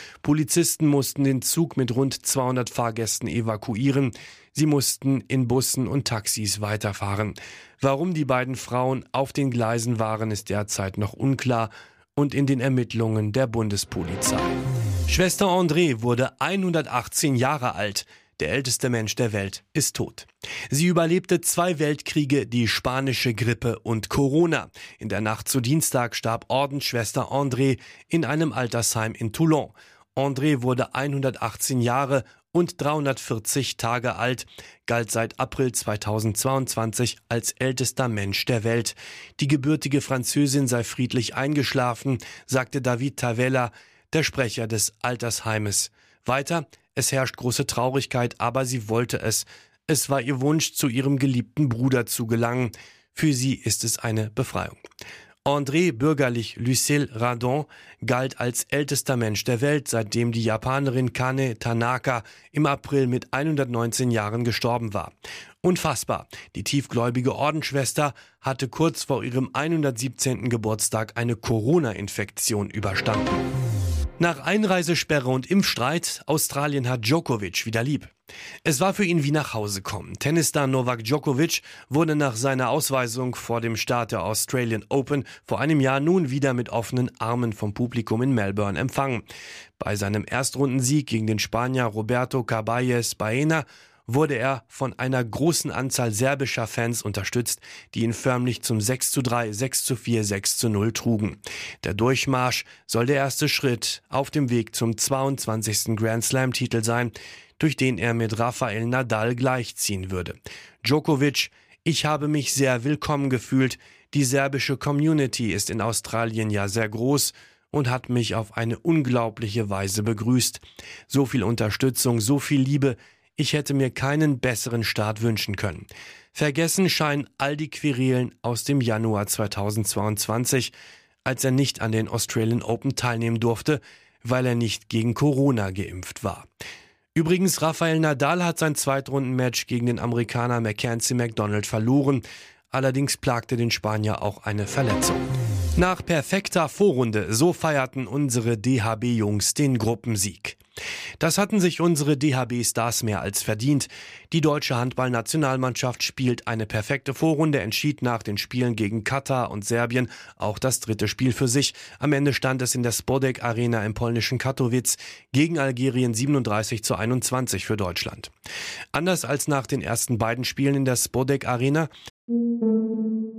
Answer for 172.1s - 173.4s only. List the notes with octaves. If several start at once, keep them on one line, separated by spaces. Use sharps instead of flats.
A#3
A3
A3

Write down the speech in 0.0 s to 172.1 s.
Polizisten mussten den Zug mit rund 200 Fahrgästen evakuieren. Sie mussten in Bussen und Taxis weiterfahren. Warum die beiden Frauen auf den Gleisen waren, ist derzeit noch unklar und in den Ermittlungen der Bundespolizei. Schwester André wurde 118 Jahre alt. Der älteste Mensch der Welt ist tot. Sie überlebte zwei Weltkriege, die spanische Grippe und Corona. In der Nacht zu Dienstag starb Ordensschwester André in einem Altersheim in Toulon. André wurde 118 Jahre und 340 Tage alt, galt seit April 2022 als ältester Mensch der Welt. Die gebürtige Französin sei friedlich eingeschlafen, sagte David Tavella, der Sprecher des Altersheimes. Weiter, es herrscht große Traurigkeit, aber sie wollte es. Es war ihr Wunsch, zu ihrem geliebten Bruder zu gelangen. Für sie ist es eine Befreiung. André bürgerlich Lucille Radon galt als ältester Mensch der Welt, seitdem die Japanerin Kane Tanaka im April mit 119 Jahren gestorben war. Unfassbar. Die tiefgläubige Ordensschwester hatte kurz vor ihrem 117. Geburtstag eine Corona-Infektion überstanden. Nach Einreisesperre und Impfstreit, Australien hat Djokovic wieder lieb. Es war für ihn wie nach Hause kommen. Tennisstar Novak Djokovic wurde nach seiner Ausweisung vor dem Start der Australian Open vor einem Jahr nun wieder mit offenen Armen vom Publikum in Melbourne empfangen. Bei seinem Erstrundensieg gegen den Spanier Roberto Caballes Baena wurde er von einer großen Anzahl serbischer Fans unterstützt, die ihn förmlich zum 6 zu 3, 6 zu 4, 6 zu 0 trugen. Der Durchmarsch soll der erste Schritt auf dem Weg zum 22. Grand Slam Titel sein, durch den er mit Rafael Nadal gleichziehen würde. Djokovic, ich habe mich sehr willkommen gefühlt. Die serbische Community ist in Australien ja sehr groß und hat mich auf eine unglaubliche Weise begrüßt. So viel Unterstützung, so viel Liebe, ich hätte mir keinen besseren Start wünschen können. Vergessen scheinen all die Querelen aus dem Januar 2022, als er nicht an den Australian Open teilnehmen durfte, weil er nicht gegen Corona geimpft war. Übrigens, Rafael Nadal hat sein Zweitrundenmatch gegen den Amerikaner Mackenzie McDonald verloren. Allerdings plagte den Spanier auch eine Verletzung. Nach perfekter Vorrunde, so feierten unsere DHB-Jungs den Gruppensieg. Das hatten sich unsere DHB-Stars mehr als verdient. Die deutsche Handballnationalmannschaft spielt eine perfekte Vorrunde, entschied nach den Spielen gegen Katar und Serbien auch das dritte Spiel für sich. Am Ende stand es in der Spodek Arena im polnischen Katowice gegen Algerien 37 zu 21 für Deutschland. Anders als nach den ersten beiden Spielen in der Spodek Arena